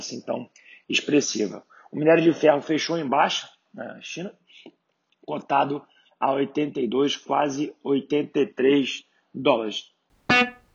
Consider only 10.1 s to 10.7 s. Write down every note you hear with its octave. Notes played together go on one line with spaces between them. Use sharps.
B3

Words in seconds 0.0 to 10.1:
assim tão expressiva. O minério de ferro fechou em baixa na China, cotado a 82, quase 83 dólares.